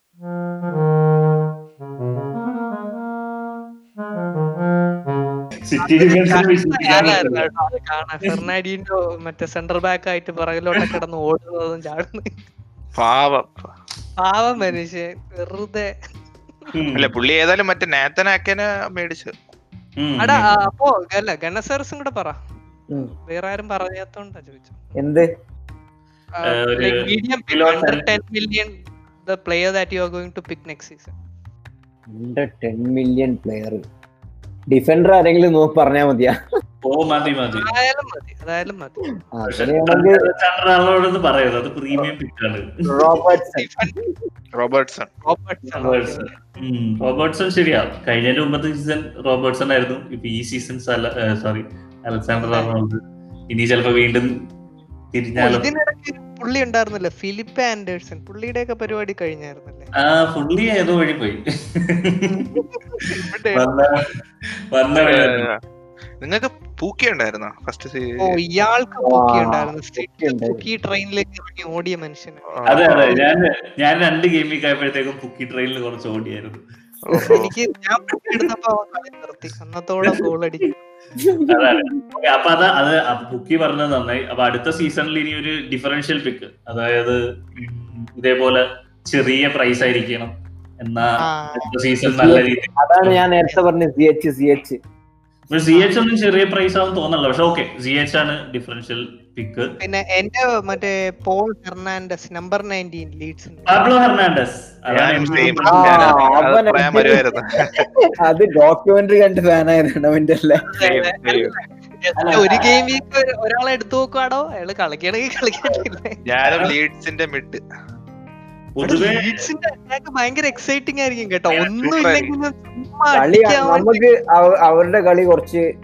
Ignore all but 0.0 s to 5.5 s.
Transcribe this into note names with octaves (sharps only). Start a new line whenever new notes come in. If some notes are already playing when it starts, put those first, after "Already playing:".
F3
F3
D#3
C#3
B2
C#3
A#3
B3
A#3
G#3
A#3
G#3
F3
D#3
F3
C#3
C#3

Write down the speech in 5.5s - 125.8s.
ഫെർണാഡിനോ മറ്റേ സെന്റർ ബാക്ക് ആയിട്ട് പുറകിലോട്ട് കിടന്ന് ഓടുന്നതും ചാടുന്നു പാവം പാവം മനുഷ്യൻ വെറുതെ അല്ല പുള്ളി ഏതായാലും മറ്റേ നേത്തനാക്കനെ മേടിച്ചു അടാ അപ്പോ അല്ല ഗണസേർസും കൂടെ പറ വേറെ ആരും പറയാത്തോണ്ടാ ചോദിച്ചു എന്ത് Uh, 10 uh, ഡിഫൻഡർ ആരെങ്കിലും നോക്കി പറഞ്ഞാ മതിയാ ഓ മതി മതി അതായാലും മതി അത് പ്രീമിയം റോബർട്ട്സൺ റോബർട്ട്സൺ റോബർട്ട്സൺ ശരിയാ കഴിഞ്ഞ മുമ്പത്തെ സീസൺ റോബർട്ട്സൺ ആയിരുന്നു ഇപ്പൊ ഈ സീസൺ സോറി അലക്സാണ്ടർ റൊണാൾഡ് ഇനി ചിലപ്പോ വീണ്ടും പുള്ളി ഉണ്ടായിരുന്നല്ലോ ഫിലിപ്പ് ആൻഡേഴ്സൺ പുള്ളിയുടെ ഒക്കെ പരിപാടി കഴിഞ്ഞായിരുന്നല്ലേ ആ പുള്ളി വഴി പോയി നിങ്ങൾക്ക് ഉണ്ടായിരുന്നോ ഫസ്റ്റ് ഓ ഇയാൾക്ക് പൂക്കിയുണ്ടായിരുന്നു സ്റ്റേറ്റ് പൂക്കി ട്രെയിനിലേക്ക് ഇറങ്ങി ഓടിയ മനുഷ്യൻ അതെ അതെ ഞാൻ ഞാൻ രണ്ട് ഗെയിമിൽ ആയപ്പോഴത്തേക്കും പൂക്കി ട്രെയിനിൽ കുറച്ച് ഓടിയായിരുന്നു എനിക്ക് ഞാൻ എടുത്തപ്പോ നിർത്തി അന്നത്തോടെ ഗോൾ അടിക്കും അപ്പൊ അത് അത് ബുക്കി പറഞ്ഞത് നന്നായി അപ്പൊ അടുത്ത സീസണിൽ ഇനി ഒരു ഡിഫറൻഷ്യൽ പിക്ക് അതായത് ഇതേപോലെ ചെറിയ പ്രൈസ് ആയിരിക്കണം എന്നാ സീസൺ നല്ല രീതിയിൽ അതാണ് ഞാൻ നേരത്തെ പറഞ്ഞത് C H C H C H ഒന്നും ചെറിയ പ്രൈസ് ആവും തോന്നല്ല പക്ഷെ ഓക്കെ സി എച്ച് ആണ് ഡിഫറൻഷ്യൽ പിക്ക് പിന്നെ എന്റെ മറ്റേ Paul Hernandez number nineteen Leeds Pablo Hernandez അത് ഡോക്യുമെന്ററി കണ്ട് ഫാനായിരുന്നു അവന്റെ ഒരു ഗെയിം വീക്ക് ഒരാളെ എടുത്തു നോക്കുവാടോ അയാള് കളിക്കണെങ്കിൽ കളിക്കണ്ടില്ലേ ഞാനും ലീഡ്സിന്റെ മിഡ് ഭയങ്കര എക്സൈറ്റിംഗ് ആയിരിക്കും കേട്ടോ ഒന്നും ഇല്ലെങ്കിൽ നമുക്ക് അവരുടെ കളി കുറച്ച്